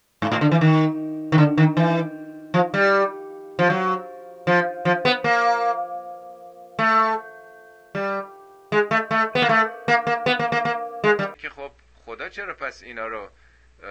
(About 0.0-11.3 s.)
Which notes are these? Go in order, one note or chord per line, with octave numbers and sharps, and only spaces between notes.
G#2
A2
D3
E3
D#3
D#3
D3
D#3
E3
F3
G3
F3
F#3
F3
F3
B3
A#3
A3
G3
G#3
A3
A3
B3
A#3
A3
A#3
A#3
B3
A#3
A#3
A#3
G#3
G3